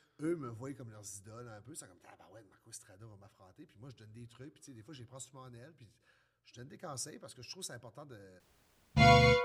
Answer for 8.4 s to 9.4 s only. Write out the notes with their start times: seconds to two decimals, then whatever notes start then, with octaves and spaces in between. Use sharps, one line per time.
8.97 D2 B2 B4 F5 C#6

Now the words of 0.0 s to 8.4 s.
eux me voient comme leurs idoles un peu. C'est comme, ah, ben ouais, Marco Estrada va m'affronter. Puis moi, je donne des trucs. Puis, tu sais, des fois, je les prends souvent en elle. Puis, je donne des conseils parce que je trouve que c'est important de-